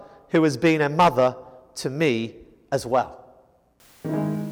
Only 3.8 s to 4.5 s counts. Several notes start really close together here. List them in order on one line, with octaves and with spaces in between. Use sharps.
D#3 E4 G#3